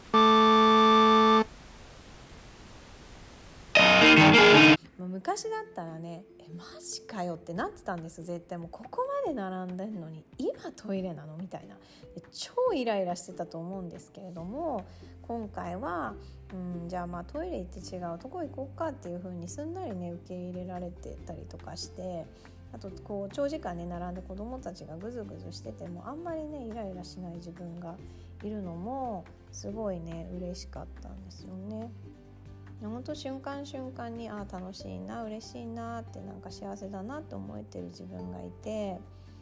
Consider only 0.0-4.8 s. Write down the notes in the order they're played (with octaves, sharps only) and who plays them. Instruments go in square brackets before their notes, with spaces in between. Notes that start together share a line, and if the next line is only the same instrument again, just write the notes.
[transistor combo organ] A3 [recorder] D6
[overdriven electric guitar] F#2 D#5
A#3 D#4
G2 D#3
A#3 G#4
D3 D#4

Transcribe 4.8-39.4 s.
もう昔だったらね「えマジかよ」ってなってたんです絶対もうここまで並んでんのに今トイレなのみたいな超イライラしてたと思うんですけれども今回は、うん、じゃあまあトイレ行って違うとこ行こうかっていう風にすんなりね受け入れられてたりとかしてあとこう長時間ね並んで子どもたちがぐずぐずしててもあんまりねイライラしない自分がいるのもすごいね嬉しかったんですよね。本当瞬間瞬間にああ楽しいな嬉しいなってなんか幸せだなって思えてる自分がいて